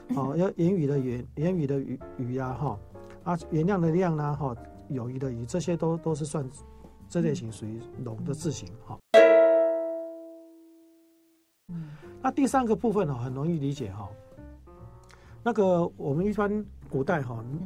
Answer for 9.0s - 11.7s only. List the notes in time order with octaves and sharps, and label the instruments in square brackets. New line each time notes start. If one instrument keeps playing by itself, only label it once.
[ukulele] E4 A#4 C#5 E5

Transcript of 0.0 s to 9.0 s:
好，要言语的言，言语的语语呀，哈，啊，原谅的谅呢，哈，友谊的谊，这些都都是算这类型属于龙的字形哈。